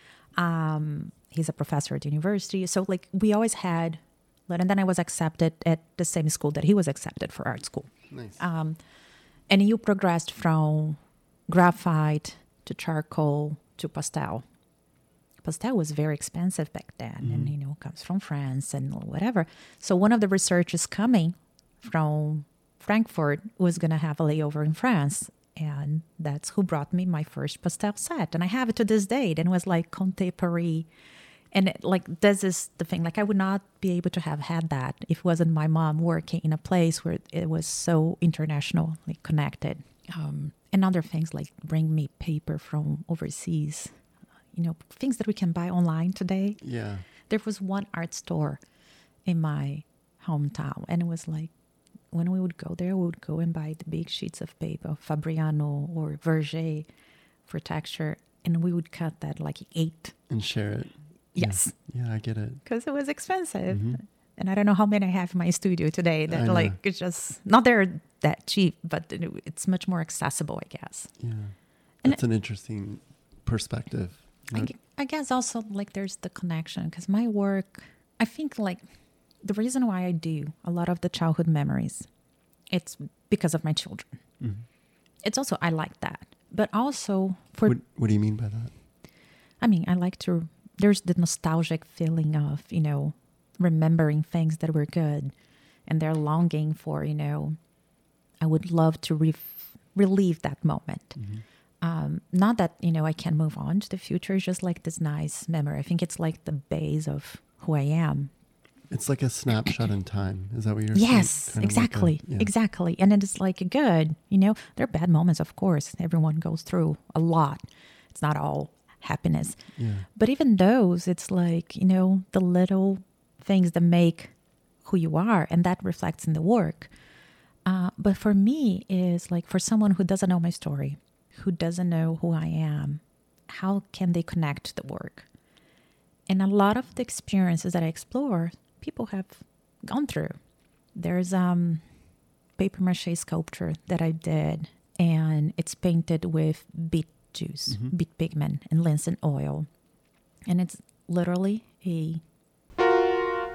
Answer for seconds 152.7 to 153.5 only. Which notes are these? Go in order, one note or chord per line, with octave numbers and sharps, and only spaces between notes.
F4 F#4 A#4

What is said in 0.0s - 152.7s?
Um, he's a professor at the university. So like we always had, and then I was accepted at the same school that he was accepted for art school. Nice. Um, and you progressed from graphite to charcoal to pastel. Pastel was very expensive back then, mm-hmm. and you know comes from France and whatever. So one of the researchers coming from Frankfurt was going to have a layover in France, and that's who brought me my first pastel set and i have it to this day and it was like contemporary and it, like this is the thing like i would not be able to have had that if it wasn't my mom working in a place where it was so internationally connected um, and other things like bring me paper from overseas you know things that we can buy online today yeah there was one art store in my hometown and it was like when we would go there, we would go and buy the big sheets of paper, Fabriano or Verger for texture, and we would cut that like eight and share it. Yes. Yeah, yeah I get it. Because it was expensive. Mm-hmm. And I don't know how many I have in my studio today that like it's just not they're that cheap, but it's much more accessible, I guess. Yeah. That's and an interesting perspective. I, I guess also like there's the connection because my work, I think like the reason why I do a lot of the childhood memories, it's because of my children. Mm-hmm. It's also I like that, but also for what, what do you mean by that? I mean, I like to. There's the nostalgic feeling of you know remembering things that were good, and they're longing for you know. I would love to re- relieve that moment. Mm-hmm. Um, not that you know I can move on to the future. It's just like this nice memory. I think it's like the base of who I am. It's like a snapshot in time. Is that what you're yes, saying? Yes, exactly. Like a, yeah. Exactly. And then it's like good, you know, there are bad moments, of course. Everyone goes through a lot. It's not all happiness. Yeah. But even those, it's like, you know, the little things that make who you are, and that reflects in the work. Uh, but for me, is like for someone who doesn't know my story, who doesn't know who I am, how can they connect the work? And a lot of the experiences that I explore, people have gone through. There's um paper mache sculpture that I did, and it's painted with beet juice, mm-hmm. beet pigment, and linseed oil. And it's literally a